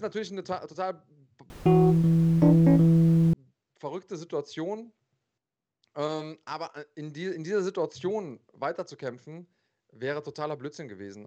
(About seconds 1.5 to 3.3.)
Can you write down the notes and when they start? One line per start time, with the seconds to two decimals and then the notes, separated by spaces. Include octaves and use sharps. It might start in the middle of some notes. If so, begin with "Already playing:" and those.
1.66 E3 F#4
2.04 E3
2.42 E3 D4
2.67 C#4
2.79 E3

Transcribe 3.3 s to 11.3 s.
verrückte Situation, ähm, aber äh, in, die, in dieser Situation weiterzukämpfen, wäre totaler Blödsinn gewesen